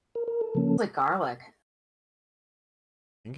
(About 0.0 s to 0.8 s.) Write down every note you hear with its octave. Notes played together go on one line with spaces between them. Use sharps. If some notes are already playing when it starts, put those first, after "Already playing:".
A#4
A#4
A4
C#3 F3 A#3 C#4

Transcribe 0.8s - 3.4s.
like garlic. I think